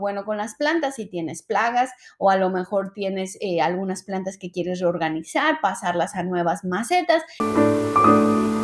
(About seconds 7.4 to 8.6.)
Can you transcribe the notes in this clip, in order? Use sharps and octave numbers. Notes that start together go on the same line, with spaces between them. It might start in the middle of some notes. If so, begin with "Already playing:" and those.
Already playing: A2 A3 D4 D6
A2 A3 D4
D6
A2 A3 D4 D#6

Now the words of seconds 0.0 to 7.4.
bueno con las plantas y tienes plagas, o a lo mejor tienes eh, algunas plantas que quieres reorganizar, pasarlas a nuevas macetas,